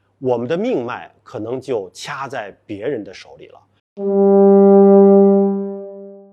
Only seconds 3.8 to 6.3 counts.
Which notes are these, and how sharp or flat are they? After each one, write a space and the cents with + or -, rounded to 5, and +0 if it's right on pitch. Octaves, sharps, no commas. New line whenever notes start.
G3 +15